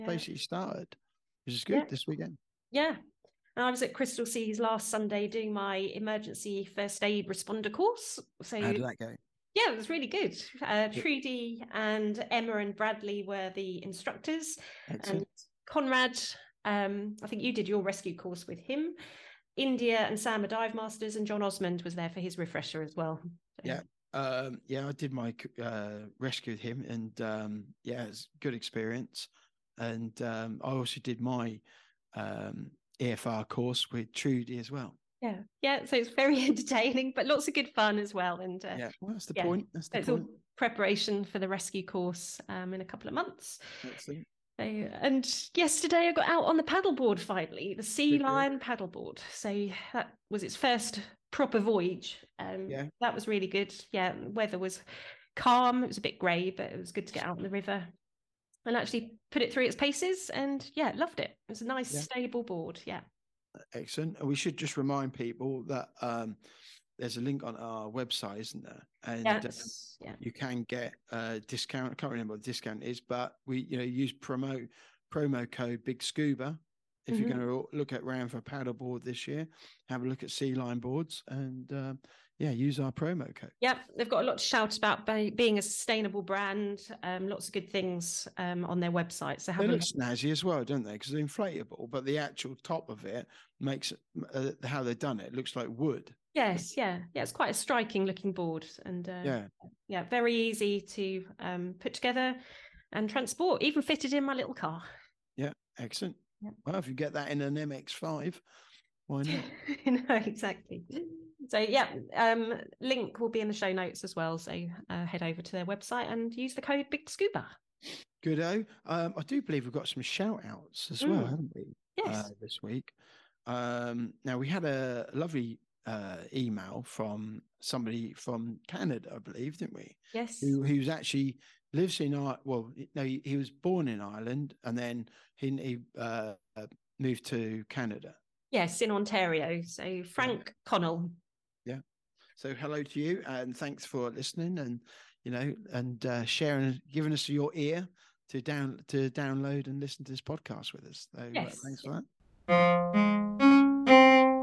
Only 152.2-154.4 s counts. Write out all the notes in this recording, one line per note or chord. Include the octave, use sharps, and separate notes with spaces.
F3
G#3
C#4
C4